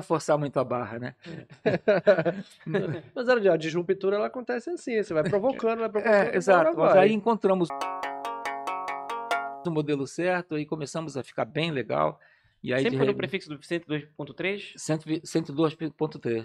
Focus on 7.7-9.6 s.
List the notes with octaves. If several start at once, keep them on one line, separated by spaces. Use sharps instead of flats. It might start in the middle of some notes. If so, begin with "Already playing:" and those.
Already playing: C#3
F#3
C#3
A#3
C#3
F#3
C#3
A#3
C#3 F5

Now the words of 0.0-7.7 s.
forçar muito a barra, né? Mas a disruptura ela acontece assim, você vai provocando, vai provocando. É, exato. Mas vai. aí encontramos